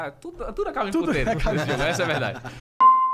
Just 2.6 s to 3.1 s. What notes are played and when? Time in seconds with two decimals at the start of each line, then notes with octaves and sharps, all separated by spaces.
2.80 C6